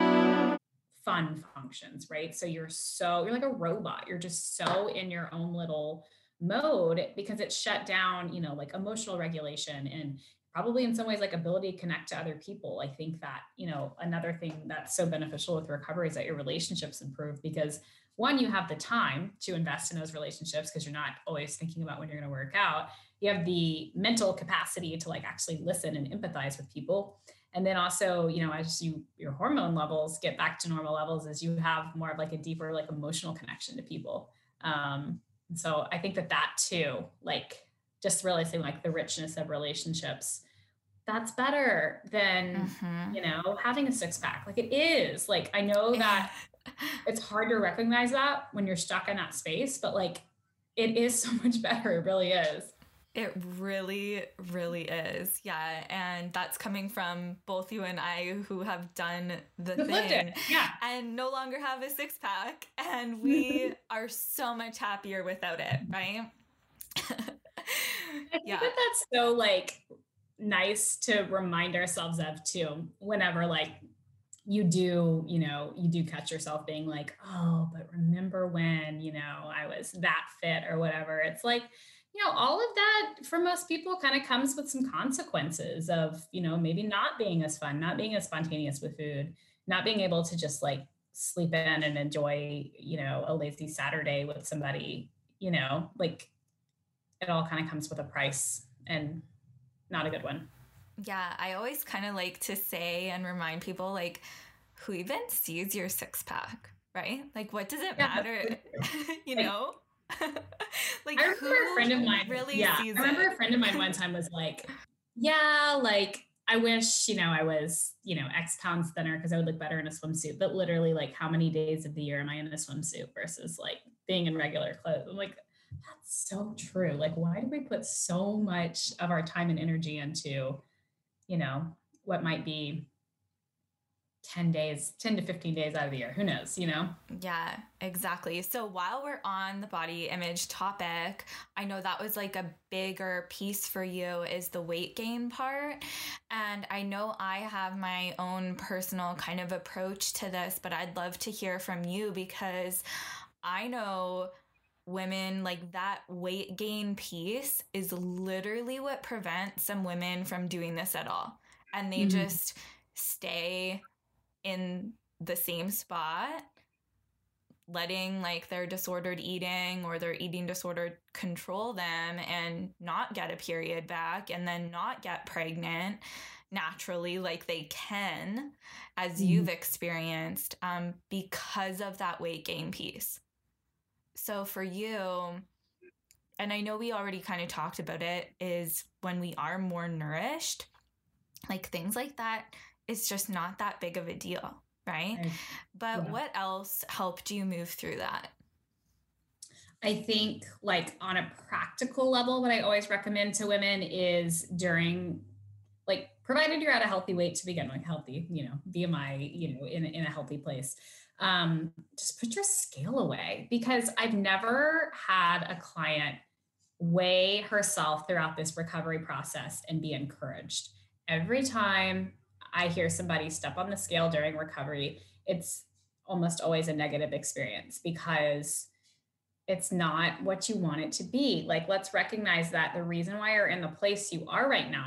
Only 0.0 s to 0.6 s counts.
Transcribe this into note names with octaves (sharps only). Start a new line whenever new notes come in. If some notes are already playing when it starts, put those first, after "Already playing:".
Already playing: F#3 B3 D4 E4